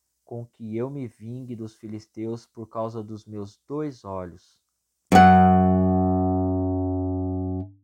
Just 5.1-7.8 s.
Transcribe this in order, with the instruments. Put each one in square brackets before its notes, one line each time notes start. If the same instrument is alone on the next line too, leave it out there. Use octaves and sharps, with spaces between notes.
[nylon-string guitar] F#2 F#5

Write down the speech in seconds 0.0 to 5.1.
com que eu me vingue dos filisteus por causa dos meus dois olhos.